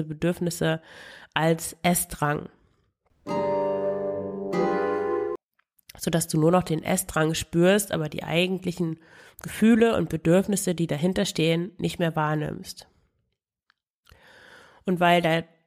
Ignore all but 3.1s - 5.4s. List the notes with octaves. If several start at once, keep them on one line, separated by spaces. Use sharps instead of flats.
G2 D3 G#4 D5 A#5
G2
F4 G4 G#4 B4